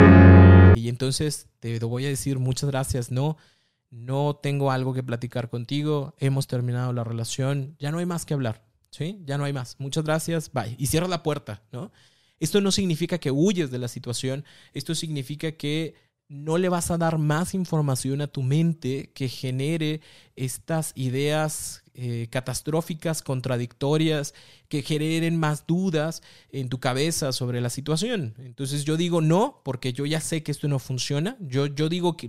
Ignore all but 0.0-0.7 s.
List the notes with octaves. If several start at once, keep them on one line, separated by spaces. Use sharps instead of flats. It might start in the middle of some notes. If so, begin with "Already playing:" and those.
Already playing: F#2 F3 G#3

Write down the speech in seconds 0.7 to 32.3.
Y entonces te voy a decir muchas gracias, no, no tengo algo que platicar contigo, hemos terminado la relación, ya no hay más que hablar, ¿sí? Ya no hay más. Muchas gracias, bye. Y cierra la puerta, ¿no? Esto no significa que huyes de la situación, esto significa que no le vas a dar más información a tu mente que genere estas ideas eh, catastróficas, contradictorias, que generen más dudas en tu cabeza sobre la situación. Entonces yo digo no, porque yo ya sé que esto no funciona. Yo, yo digo que